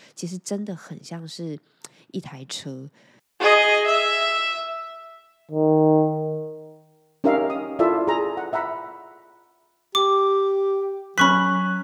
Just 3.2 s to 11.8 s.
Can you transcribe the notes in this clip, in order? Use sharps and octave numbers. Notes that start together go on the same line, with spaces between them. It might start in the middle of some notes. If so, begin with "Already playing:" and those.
G#4 D#5
E5
D#3
C#4 D#4 G4 A#4 E5 F5
D#6
E4 F4 A4 D5 E5
G#4 A#5
F#5
E5 F#5 A#5 B5
G4 D6
F#3 C#4 B5 C#6 F#6 B6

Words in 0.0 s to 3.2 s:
其实真的很像是一台车。